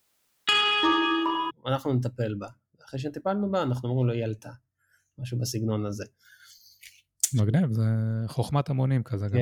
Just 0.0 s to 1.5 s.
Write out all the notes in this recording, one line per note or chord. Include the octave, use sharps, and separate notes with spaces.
G#4
E4 D6
B5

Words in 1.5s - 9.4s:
אנחנו נטפל בה. אחרי שטיפלנו בה, אנחנו אומרים לו, היא עלתה. משהו בסגנון הזה. מגניב, זה חוכמת המונים כזה כן, גם.